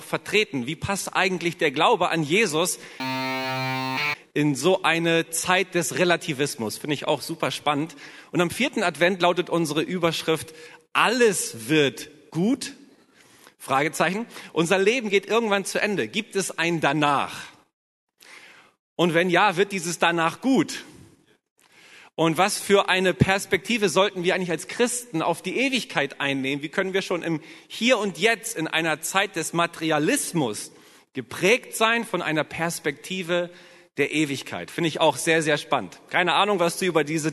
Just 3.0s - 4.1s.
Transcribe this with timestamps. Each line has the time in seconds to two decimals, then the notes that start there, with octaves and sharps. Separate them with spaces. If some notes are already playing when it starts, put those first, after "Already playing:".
Already playing: C3
3.97 D3